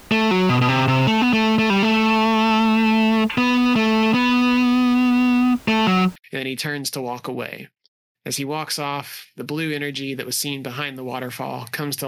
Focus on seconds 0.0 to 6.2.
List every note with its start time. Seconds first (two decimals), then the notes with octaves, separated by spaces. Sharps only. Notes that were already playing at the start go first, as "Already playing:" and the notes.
0.12 A3
0.31 F#3
0.49 B2
0.61 B2
0.69 C3
0.88 C3
1.07 A3
1.22 B3
1.33 A3
1.59 A3
1.70 G3
1.82 A3
3.38 B3
3.76 A3
4.14 B3
5.68 A3
5.87 F#3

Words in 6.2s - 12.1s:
And then he turns to walk away. As he walks off, the blue energy that was seen behind the waterfall comes to